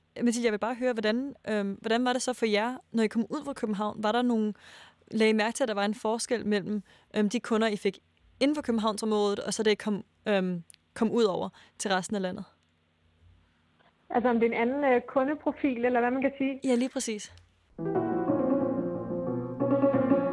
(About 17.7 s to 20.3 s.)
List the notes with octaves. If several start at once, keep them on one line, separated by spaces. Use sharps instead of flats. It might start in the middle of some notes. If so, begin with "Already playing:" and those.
E3
G4
A#2 E4 F#4
F3
A#2 C#4 D#4
C4
F3
C#4
A#2 C4
F3
A#2
F3
B2
B2 C#4
C#4
C#4
A#2 C4
F3 C#4